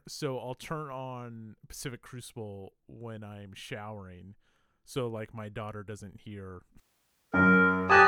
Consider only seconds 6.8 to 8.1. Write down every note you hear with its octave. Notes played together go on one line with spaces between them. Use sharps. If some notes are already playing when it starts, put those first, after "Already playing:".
F#2 A#4
G4 G#5 A5 D#6 F#6 A#6